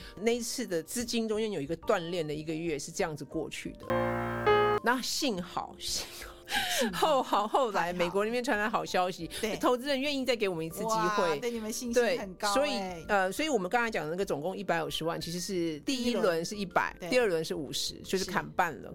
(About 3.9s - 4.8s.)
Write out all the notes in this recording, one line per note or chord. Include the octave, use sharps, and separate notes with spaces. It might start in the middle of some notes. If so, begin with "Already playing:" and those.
Already playing: A#1 A#2 C5
G#4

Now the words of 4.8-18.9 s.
那幸好，幸好。后好后来，美国那边传来好消息，对，投资人愿意再给我们一次机会，对你们信心很高。所以呃，所以我们刚才讲的那个总共一百五十万，其实是第一轮。是一百，第二轮是五十，就是砍半了。